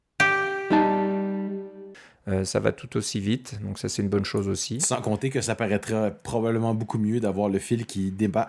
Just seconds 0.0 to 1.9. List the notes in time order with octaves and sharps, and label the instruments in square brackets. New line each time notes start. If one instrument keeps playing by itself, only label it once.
[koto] G4
[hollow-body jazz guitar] G3 D#4 A5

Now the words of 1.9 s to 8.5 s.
Euh, ça va tout aussi vite, donc ça c'est une bonne chose aussi. Sans compter que ça paraîtra probablement beaucoup mieux d'avoir le fil qui,